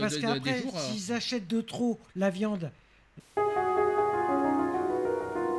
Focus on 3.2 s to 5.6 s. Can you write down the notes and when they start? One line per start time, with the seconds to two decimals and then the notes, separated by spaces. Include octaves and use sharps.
3.37 G#4
3.56 F#4
3.77 G#4
3.98 G#4
4.13 F4
4.28 C#4
4.44 D#4
4.59 F4
4.74 F#4
4.90 B4
5.05 A#4
5.21 A#4
5.35 F4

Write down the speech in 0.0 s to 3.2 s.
parce qu'après, s'ils achètent de trop la viande,